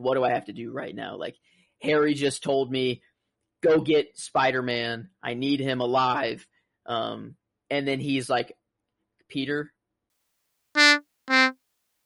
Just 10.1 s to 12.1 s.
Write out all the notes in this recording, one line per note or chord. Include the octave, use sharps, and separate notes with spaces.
D4
C4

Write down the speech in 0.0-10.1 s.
what do I have to do right now? Like Harry just told me go get Spider-Man. I need him alive. Um and then he's like Peter,